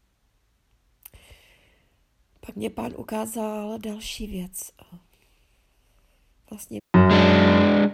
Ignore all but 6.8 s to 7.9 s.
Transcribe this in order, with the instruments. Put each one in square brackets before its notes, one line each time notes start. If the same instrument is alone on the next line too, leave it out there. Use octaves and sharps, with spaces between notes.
[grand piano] F#2
[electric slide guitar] G#3 D4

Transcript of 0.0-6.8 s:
Pak mě pán ukázal další věc. Vlastně